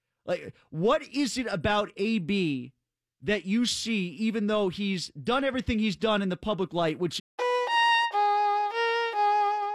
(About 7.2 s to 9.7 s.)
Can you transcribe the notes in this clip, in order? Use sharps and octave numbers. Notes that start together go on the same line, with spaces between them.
B4
A#5
G#4
A#4
G#4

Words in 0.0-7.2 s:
Like, what is it about AB that you see, even though he's done everything he's done in the public light, which